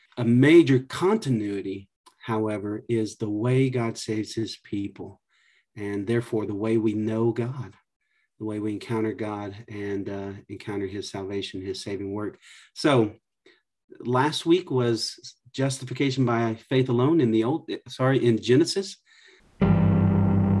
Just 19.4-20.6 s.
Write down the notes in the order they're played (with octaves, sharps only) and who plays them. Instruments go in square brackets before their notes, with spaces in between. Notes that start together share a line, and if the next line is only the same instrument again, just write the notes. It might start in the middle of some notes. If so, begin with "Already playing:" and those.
[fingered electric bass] G#1 G2 E3 G3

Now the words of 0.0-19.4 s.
A major continuity, however, is the way God saves his people, and therefore the way we know God, the way we encounter God and uh, encounter his salvation, his saving work. So last week was justification by faith alone in the old sorry in genesis.